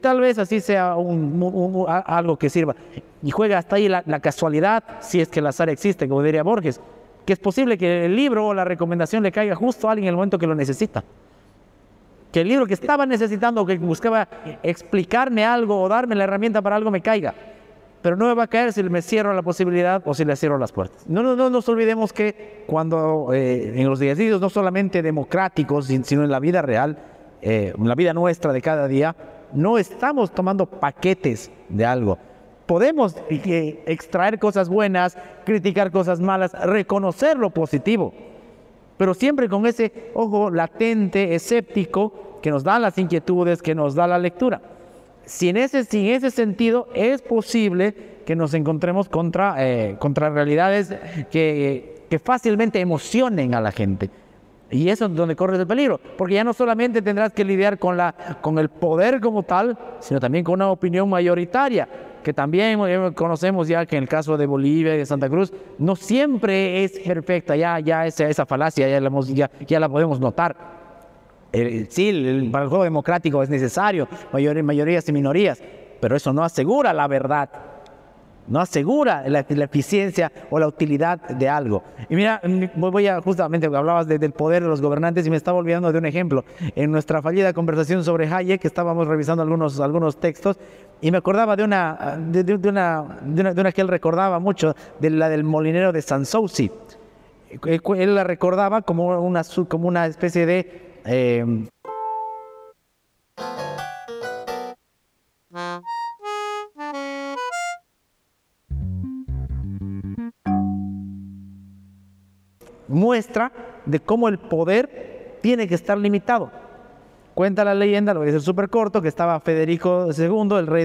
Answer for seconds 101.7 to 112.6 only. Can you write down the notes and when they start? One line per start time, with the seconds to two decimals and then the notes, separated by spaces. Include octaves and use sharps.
101.85 A4 C5
103.38 F3 A3 B3 E4 F4
103.57 D2 G2 F3 C#5 G#5
103.78 C#5 E5 F#5 G5 D6
104.08 A#3
104.22 A1 B4 F#5 B5
104.47 F#3 B3 A4 A#4 D5 E5
105.53 F3
105.86 A#5
106.22 G#4
106.78 D4
106.93 C#4
107.36 B4
107.51 F5
108.71 C#2
108.82 F#2
109.03 C4
109.28 C2
109.49 C2
109.63 G2
109.81 G2
110.04 G2
110.18 A#3
110.45 F#2 G3 D4 F#5